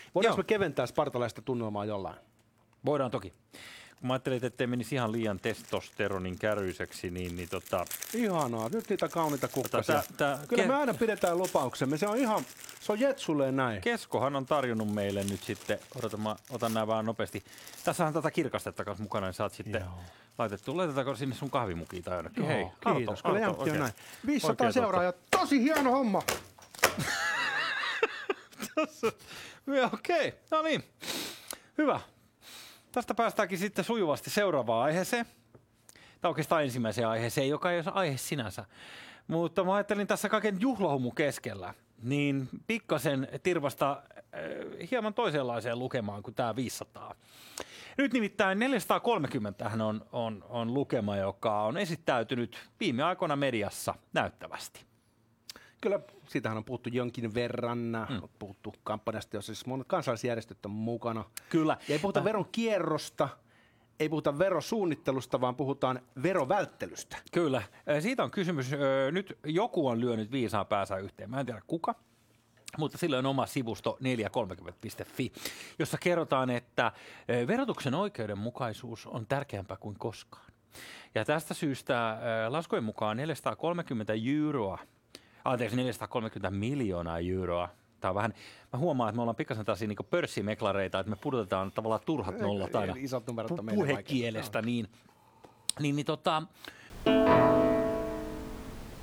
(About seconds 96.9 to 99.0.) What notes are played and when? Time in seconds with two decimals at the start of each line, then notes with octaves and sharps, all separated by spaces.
97.06 A3 C4 D#4
97.26 E2 B2